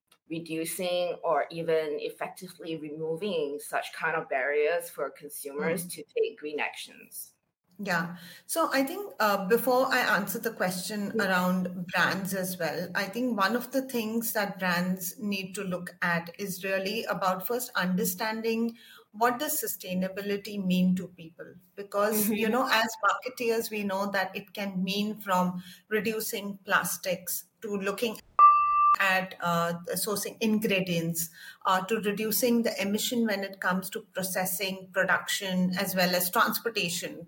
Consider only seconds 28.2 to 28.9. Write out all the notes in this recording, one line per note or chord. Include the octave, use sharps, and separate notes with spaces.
D6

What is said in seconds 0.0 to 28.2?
reducing or even effectively removing such kind of barriers for consumers mm-hmm. to take green actions? Yeah. So I think uh, before I answer the question around brands as well, I think one of the things that brands need to look at is really about first understanding what does sustainability mean to people because mm-hmm. you know as marketeers we know that it can mean from reducing plastics to looking